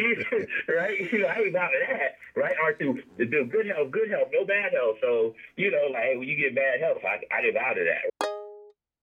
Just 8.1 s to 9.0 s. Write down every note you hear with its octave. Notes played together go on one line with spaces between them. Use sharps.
G#4 D#5